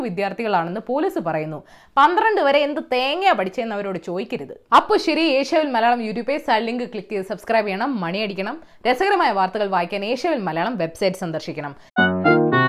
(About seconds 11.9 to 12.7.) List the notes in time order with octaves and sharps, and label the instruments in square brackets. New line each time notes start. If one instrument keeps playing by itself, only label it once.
[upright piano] F#2 [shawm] F#5
[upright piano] D#3 A#3 F4 [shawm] F5
[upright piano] C3 [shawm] F#4